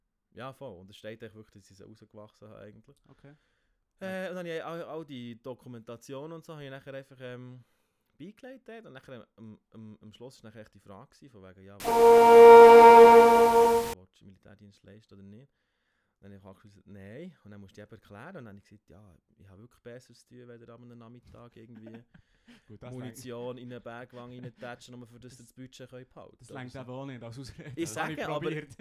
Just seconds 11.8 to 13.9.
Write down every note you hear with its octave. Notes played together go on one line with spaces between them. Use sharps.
A#3 A#4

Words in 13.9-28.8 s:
willst du Militärdienst leisten oder nicht? Dann habe ich gesagt, nein. Und dann musste ich eben erklären. Und dann habe ich gesagt, ja, ich habe wirklich Besseres zu tun, wenn am Nachmittag irgendwie Gut, Munition in eine Bergwange reintatschen, nur für das ihr das Budget könnt behalten Das längt eben auch nicht als Ausrede. Ich sage, aber, probiert.